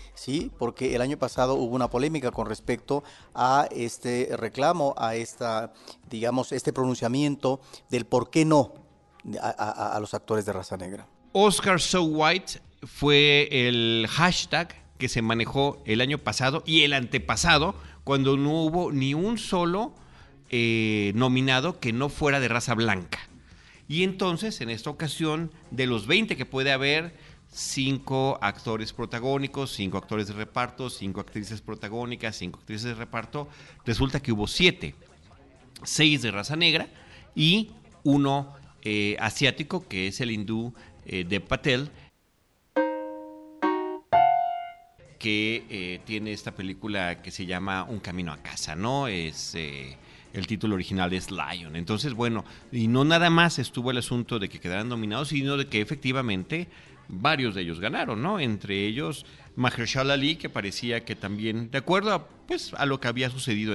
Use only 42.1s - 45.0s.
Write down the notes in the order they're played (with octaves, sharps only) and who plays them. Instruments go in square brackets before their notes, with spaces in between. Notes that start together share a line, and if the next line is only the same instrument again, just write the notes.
[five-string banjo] D#4 C5
D#4 F#4 G4
[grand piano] F5 F#5 [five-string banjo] A5